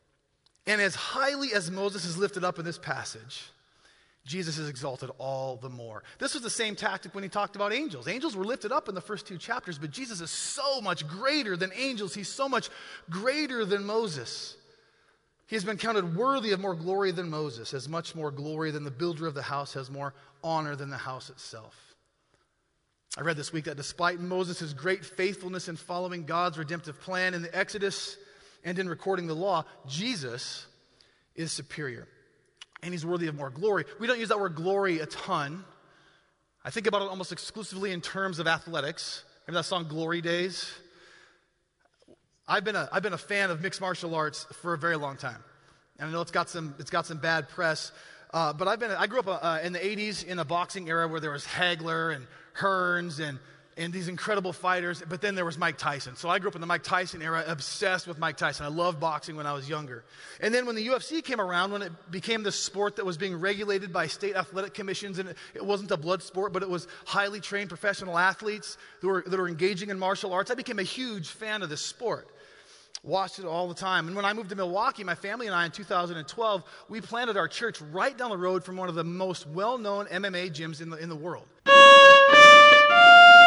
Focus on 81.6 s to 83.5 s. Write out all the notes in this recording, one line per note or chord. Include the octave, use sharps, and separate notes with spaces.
C#5
D5
F5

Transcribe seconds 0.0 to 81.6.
And as highly as Moses is lifted up in this passage, Jesus is exalted all the more. This was the same tactic when he talked about angels. Angels were lifted up in the first two chapters, but Jesus is so much greater than angels. He's so much greater than Moses. He has been counted worthy of more glory than Moses, as much more glory than the builder of the house has more honor than the house itself. I read this week that despite Moses' great faithfulness in following God's redemptive plan in the Exodus and in recording the law, Jesus is superior and he's worthy of more glory. We don't use that word glory a ton. I think about it almost exclusively in terms of athletics. Remember that song Glory Days? I've been a, I've been a fan of mixed martial arts for a very long time. And I know it's got some, it's got some bad press. Uh, but I've been, I grew up uh, in the 80s in a boxing era where there was Hagler and Hearns and, and these incredible fighters, but then there was Mike Tyson. So I grew up in the Mike Tyson era, obsessed with Mike Tyson. I loved boxing when I was younger. And then when the UFC came around, when it became the sport that was being regulated by state athletic commissions, and it, it wasn't a blood sport, but it was highly trained professional athletes that were, that were engaging in martial arts, I became a huge fan of this sport watched it all the time. And when I moved to Milwaukee, my family and I in 2012, we planted our church right down the road from one of the most well known MMA gyms in the, in the world.